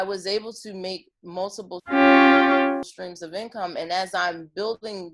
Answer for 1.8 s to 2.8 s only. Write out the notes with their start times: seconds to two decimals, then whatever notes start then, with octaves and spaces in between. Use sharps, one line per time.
1.91 C#4 F4 G4 C#5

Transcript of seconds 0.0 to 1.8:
was able to make multiple